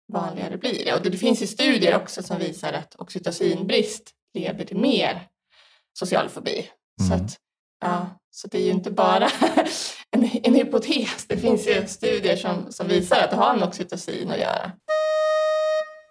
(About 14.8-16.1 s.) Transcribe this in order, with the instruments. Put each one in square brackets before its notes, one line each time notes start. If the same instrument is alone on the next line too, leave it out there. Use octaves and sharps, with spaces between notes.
[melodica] D#5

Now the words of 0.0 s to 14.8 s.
vanligare blir det. Och det, det finns ju studier också som visar att oxytocinbrist leder till mer social fobi. Så, Mm. att, ja, så det är ju inte bara en, en hypotes. Det finns ju studier som, som visar att det har med oxytocin att göra.